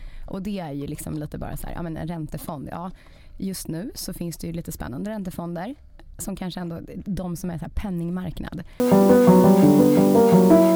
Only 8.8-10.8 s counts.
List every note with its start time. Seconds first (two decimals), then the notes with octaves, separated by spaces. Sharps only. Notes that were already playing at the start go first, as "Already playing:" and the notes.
Already playing: B3
8.91 G3
9.09 B3
9.27 F#3
9.44 G3
9.63 D3
9.79 B3
9.97 G3
10.15 A#3
10.32 F#3
10.50 E4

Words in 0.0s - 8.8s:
Och det är ju liksom lite bara så här, ja men en räntefond, ja just nu så finns det ju lite spännande räntefonder som kanske ändå, de som är så här penningmarknad.